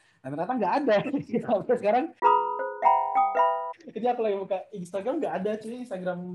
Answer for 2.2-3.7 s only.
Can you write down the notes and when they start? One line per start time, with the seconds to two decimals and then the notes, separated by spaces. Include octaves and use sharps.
2.22 F4 G#4 B4 A#5 B5 D#6
2.59 C5
2.82 E5 F#5 G5 A#5 B5
3.15 G5 D#6
3.35 B4 E5 B5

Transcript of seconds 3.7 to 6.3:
ini aku lagi buka Instagram nggak ada cuy Instagram